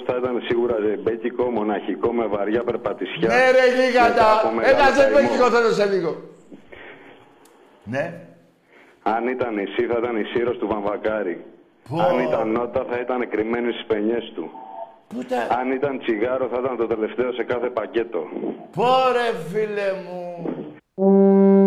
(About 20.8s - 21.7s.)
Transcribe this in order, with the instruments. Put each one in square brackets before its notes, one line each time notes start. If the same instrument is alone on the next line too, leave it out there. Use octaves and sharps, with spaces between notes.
[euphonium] G3